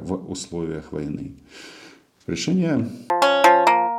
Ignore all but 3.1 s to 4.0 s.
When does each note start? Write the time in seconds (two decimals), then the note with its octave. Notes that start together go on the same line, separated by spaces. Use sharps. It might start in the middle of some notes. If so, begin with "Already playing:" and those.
Already playing: F3
3.22 C#4
3.44 F3
3.67 A#3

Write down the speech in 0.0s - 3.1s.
в условиях войны. Решение